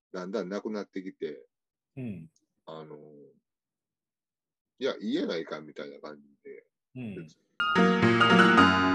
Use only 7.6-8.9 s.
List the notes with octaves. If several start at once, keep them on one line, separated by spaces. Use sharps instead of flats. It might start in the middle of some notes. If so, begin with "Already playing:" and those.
Already playing: D#6 F6
F#3 A#3
A#2
D#6 F6
F#3 A#3
E6 F#6
F#2 D#6 F6